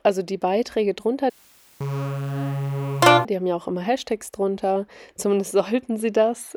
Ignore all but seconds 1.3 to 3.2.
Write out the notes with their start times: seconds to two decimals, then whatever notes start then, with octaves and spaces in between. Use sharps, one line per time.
1.80 C#3
3.02 B2 D4 F4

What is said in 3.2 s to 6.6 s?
die haben ja auch immer Hashtags drunter, zumindest sollten sie das,